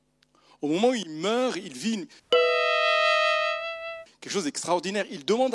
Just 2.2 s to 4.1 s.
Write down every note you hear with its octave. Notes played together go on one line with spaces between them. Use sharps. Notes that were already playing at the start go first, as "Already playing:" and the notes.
B4 D#5 E5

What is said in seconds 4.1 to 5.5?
quelque chose d'extraordinaire. Il demande